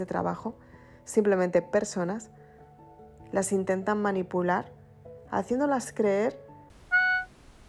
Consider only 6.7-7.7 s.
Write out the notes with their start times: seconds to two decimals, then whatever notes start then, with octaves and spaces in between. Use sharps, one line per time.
6.92 F#5